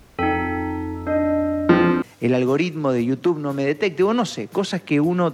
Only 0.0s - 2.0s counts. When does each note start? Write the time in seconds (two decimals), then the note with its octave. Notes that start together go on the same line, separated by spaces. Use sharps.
0.19 F2 D#4 A4 G5
1.07 D4 D#5
1.69 F3 C4